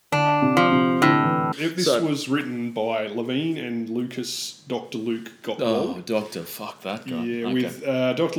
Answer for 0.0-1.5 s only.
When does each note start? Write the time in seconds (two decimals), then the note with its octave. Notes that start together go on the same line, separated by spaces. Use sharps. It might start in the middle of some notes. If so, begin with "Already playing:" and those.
0.12 D3 D4
0.42 C3
0.57 F3
0.72 C3
1.02 A2 D3
1.24 E3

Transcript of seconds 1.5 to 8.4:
yeah. This So- was written by Lavigne and Lucas, Dr. Luke got Oh, Doctor, fuck that guy. Yeah, Okay. with uh, Dr.